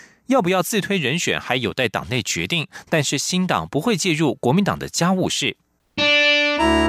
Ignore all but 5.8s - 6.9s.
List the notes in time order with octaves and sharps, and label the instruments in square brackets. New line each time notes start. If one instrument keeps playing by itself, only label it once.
[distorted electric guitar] D4
[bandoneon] D2 E4 A#5